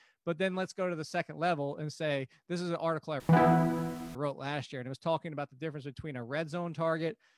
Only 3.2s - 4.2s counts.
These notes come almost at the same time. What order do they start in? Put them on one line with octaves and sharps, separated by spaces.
E3 B3 E4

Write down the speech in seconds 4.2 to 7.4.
wrote last year and it was talking about the difference between a red zone target